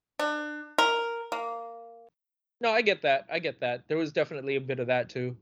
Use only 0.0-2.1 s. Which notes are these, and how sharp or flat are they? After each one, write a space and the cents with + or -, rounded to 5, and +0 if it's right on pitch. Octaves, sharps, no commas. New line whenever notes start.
D4 +30
A#4 +0
A#3 -10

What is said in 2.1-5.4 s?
No, I get that. I get that. There was definitely a bit of that too.